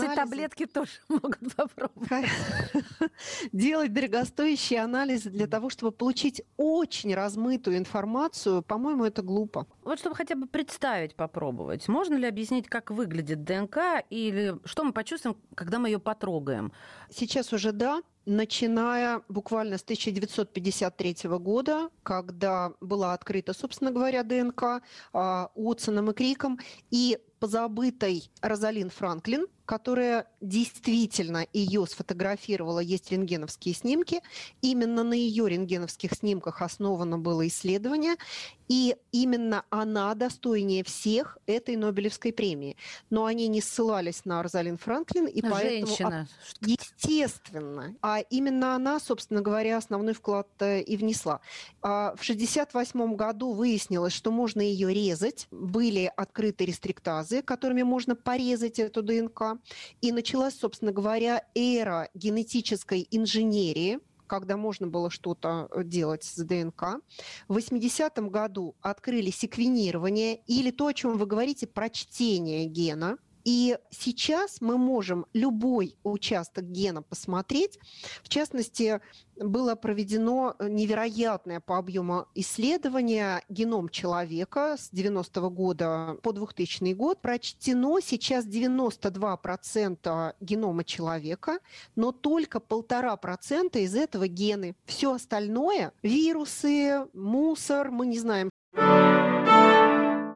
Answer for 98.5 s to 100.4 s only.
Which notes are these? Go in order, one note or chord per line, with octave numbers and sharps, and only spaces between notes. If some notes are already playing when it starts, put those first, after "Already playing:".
D3 F#3 B3 D4 A4
E3 A3 D4 A4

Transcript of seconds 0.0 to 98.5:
анализы... таблетки тоже могут попробовать. Делать дорогостоящие анализы для того, чтобы получить очень размытую информацию, по-моему, это глупо. Вот чтобы хотя бы представить, попробовать, можно ли объяснить, как выглядит ДНК или что мы почувствуем, когда мы ее потрогаем? Сейчас уже да, начиная буквально с 1953 года, когда была открыта, собственно говоря, ДНК а, Уотсоном и Криком, и позабытой Розалин Франклин, которая действительно ее сфотографировала, есть рентгеновские снимки. Именно на ее рентгеновских снимках основано было исследование, и именно она достойнее всех этой Нобелевской премии. Но они не ссылались на Розалин Франклин, и Женщина. поэтому... Естественно. А именно она, собственно говоря, основной вклад э, и внесла. А в 1968 году выяснилось, что можно ее резать. Были открыты рестриктазы, которыми можно порезать эту ДНК. И началась, собственно говоря, эра генетической инженерии, когда можно было что-то делать с ДНК. В 80-м году открыли секвенирование или то, о чем вы говорите, прочтение гена. И сейчас мы можем любой участок гена посмотреть. В частности, было проведено невероятное по объему исследование геном человека с 90 -го года по 2000 год. Прочтено сейчас 92% генома человека, но только полтора процента из этого гены. Все остальное– вирусы, мусор, мы не знаем